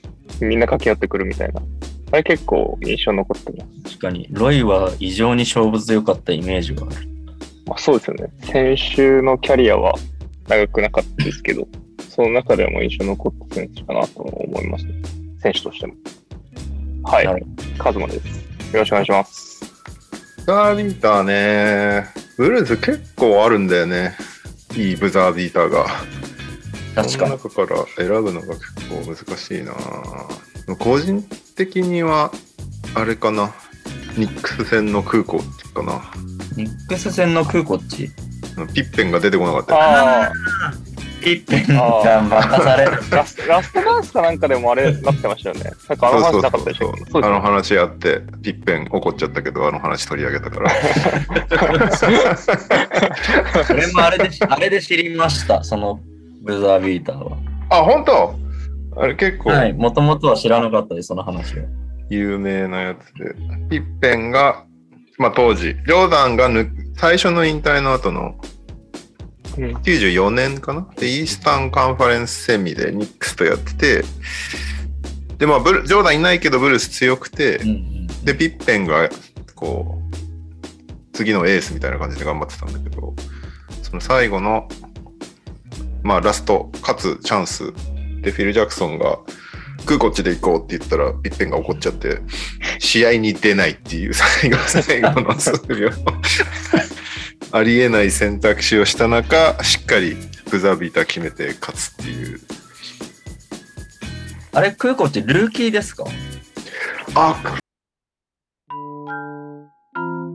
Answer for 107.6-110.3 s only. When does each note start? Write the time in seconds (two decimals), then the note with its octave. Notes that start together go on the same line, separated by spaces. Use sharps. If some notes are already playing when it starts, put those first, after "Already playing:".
108.70 D3 B5
109.07 G#5 F6 G6
109.95 E3 C4 F4 A#5 B5 F6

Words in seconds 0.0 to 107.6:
みんな駆け寄ってくるみたいな。あれ結構印象に残ってます。確かに。ロイは異常に勝負強かったイメージがある。まあそうですよね。選手のキャリアは長くなかったですけど、その中でも印象に残った選手かなと思いますね。選手としても。はいカズマです。よろしくお願いします。ブザービーターね、ブルーズ結構あるんだよね。いいブザービーターが。そ確かに。の中から選ぶのが結構難しいな個人的には、あれかな。ニックス戦の空港かな。ニックス戦の空港っち？ピッペンが出てこなかったよああ、ピッペンが任される。ラスラストダンスかなんかでもあれなってましたよね。なんかあの話なかったでしょそうそうそうあの話あって、ピッペン怒っちゃったけど、あの話取り上げたから。それもあれで、あれで知りました、そのブザービーターは。あ、本当？あれ結構はい、もともとは知らなかったです、その話は。有名なやつで。ピッペンが、まあ当時、ジョーダンが抜最初の引退の後のうん。94年かな？で、イースタンカンファレンスセミでニックスとやってて、で、まあブル、ジョーダンいないけどブルース強くて、うんうんで、ピッペンが、こう、次のエースみたいな感じで頑張ってたんだけど、その最後の、まあラスト、かつチャンスで、フィル・ジャクソンが、空こっちで行こうって言ったら、ピッペンが怒っちゃって、試合に出ないっていう最後、最後の数秒。ありえない選択肢をした中、しっかりブザービーター決めて勝つっていう。あれ、空港ってルーキーですか？あ、